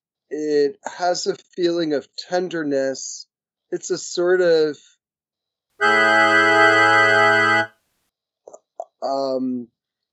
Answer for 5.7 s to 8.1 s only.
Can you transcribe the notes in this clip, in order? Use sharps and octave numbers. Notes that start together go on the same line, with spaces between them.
A2 G#4 E5 F#6 G6